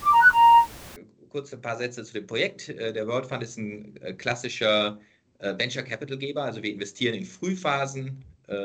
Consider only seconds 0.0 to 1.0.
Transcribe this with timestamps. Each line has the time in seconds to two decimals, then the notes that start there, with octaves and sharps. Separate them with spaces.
0.03 D6
0.13 A#5
0.22 F#6
0.32 A#5